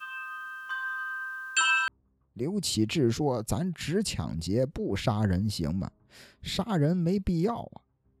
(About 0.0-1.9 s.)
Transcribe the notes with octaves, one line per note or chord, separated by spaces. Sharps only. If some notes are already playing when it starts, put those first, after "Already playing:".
Already playing: C6 D#6 G6 E7 G7
C6 D#6 G6
B5 E6 G6 E7 G7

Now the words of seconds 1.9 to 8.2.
刘启志说：“咱只抢劫不杀人行吗？杀人没必要啊。”